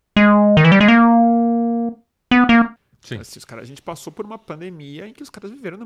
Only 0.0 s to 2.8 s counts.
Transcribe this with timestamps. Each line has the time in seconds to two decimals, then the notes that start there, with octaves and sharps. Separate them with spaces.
0.16 G#3
0.57 D#3
0.65 E3
0.72 G3
0.81 G#3
0.88 A#3
2.31 B3
2.49 A#3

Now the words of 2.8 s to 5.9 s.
Sim. Assim, os caras, a gente passou por uma pandemia em que os caras viveram no